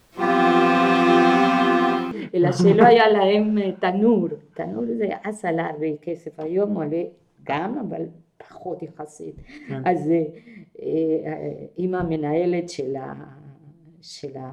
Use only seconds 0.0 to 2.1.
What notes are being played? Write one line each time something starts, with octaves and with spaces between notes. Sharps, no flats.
F3 F#3 B3 C4 F4 G4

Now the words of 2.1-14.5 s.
אלא שלא היה להם אה, תנור, תנור זה אז עלה הרבה כסף, היום עולה גם, אבל פחות יחסית. כן. אז אה, אה, עם המנהלת של